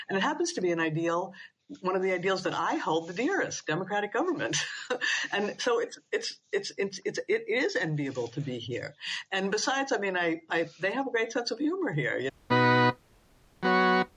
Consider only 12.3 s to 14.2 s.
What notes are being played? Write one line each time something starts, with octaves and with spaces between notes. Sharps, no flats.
B2 B3 D#4 F#4 B4
F#3 B3 F#4 C#5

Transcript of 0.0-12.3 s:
And it happens to be an ideal one of the ideals that I hold the dearest, democratic government. and so it's, it's, it's, it's, it's, it is enviable to be here. And besides, I mean, I, I, they have a great sense of humor here, you